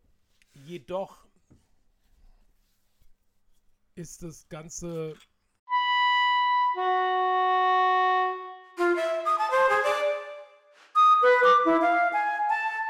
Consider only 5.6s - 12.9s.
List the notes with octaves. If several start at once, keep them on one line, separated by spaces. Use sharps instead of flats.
B5
F#4
F4
E5
D#6
A5
C5
G#4
D5
D#6
B4
D6
E4
F5
G#5
A5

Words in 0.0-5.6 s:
jedoch ist das Ganze